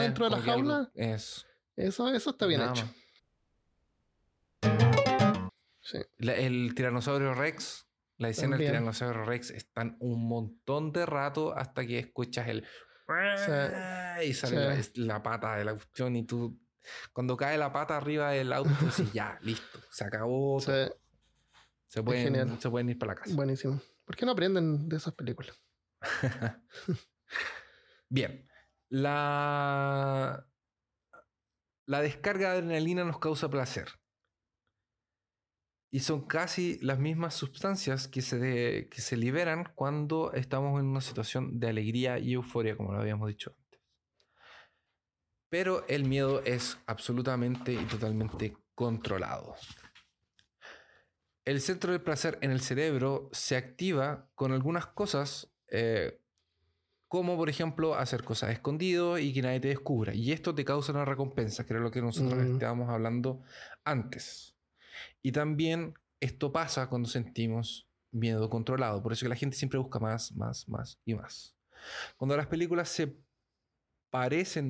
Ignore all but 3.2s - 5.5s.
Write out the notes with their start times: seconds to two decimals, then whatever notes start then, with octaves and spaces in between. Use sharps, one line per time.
4.63 A2 D#3 G#3
4.79 G2 B2 A#3
4.93 A4 C#5
5.06 C4 G4
5.19 C#3 G3 G#3
5.34 F#2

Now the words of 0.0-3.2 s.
dentro de la que algo- jaula. es Eso, eso está bien nada hecho.